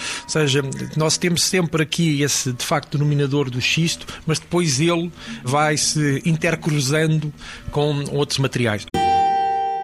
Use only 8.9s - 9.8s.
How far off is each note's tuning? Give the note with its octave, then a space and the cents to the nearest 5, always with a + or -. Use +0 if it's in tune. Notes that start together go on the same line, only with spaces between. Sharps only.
G4 +0 A#4 -30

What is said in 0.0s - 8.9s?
Ou seja, nós temos sempre aqui esse, de facto, denominador do xisto, mas depois ele vai se intercruzando com outros materiais.